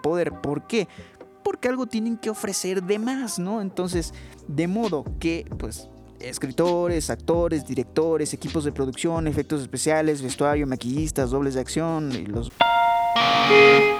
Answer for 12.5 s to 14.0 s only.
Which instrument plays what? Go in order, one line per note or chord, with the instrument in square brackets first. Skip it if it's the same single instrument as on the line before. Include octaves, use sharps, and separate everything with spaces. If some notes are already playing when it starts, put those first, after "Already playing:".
[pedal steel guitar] F5 A#5 F6
[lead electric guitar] C#3 A#3
[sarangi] G#4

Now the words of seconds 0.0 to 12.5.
Poder. ¿Por qué? Porque algo tienen que ofrecer de más, ¿no? Entonces, de modo que, pues, escritores, actores, directores, equipos de producción, efectos especiales, vestuario, maquillistas, dobles de acción y los